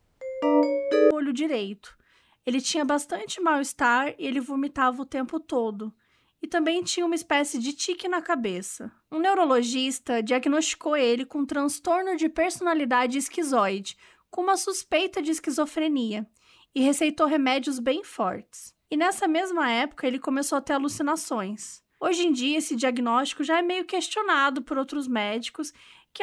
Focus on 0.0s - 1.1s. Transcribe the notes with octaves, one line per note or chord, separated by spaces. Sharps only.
C5
D4 B4 D5 E5 A#5
C#5
D#4 G#4 A4 B4 D5 D#6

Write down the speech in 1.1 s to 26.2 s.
olho direito. Ele tinha bastante mal-estar e ele vomitava o tempo todo e também tinha uma espécie de tique na cabeça. Um neurologista diagnosticou ele com transtorno de personalidade esquizoide, com uma suspeita de esquizofrenia, e receitou remédios bem fortes. E nessa mesma época ele começou a ter alucinações. Hoje em dia, esse diagnóstico já é meio questionado por outros médicos que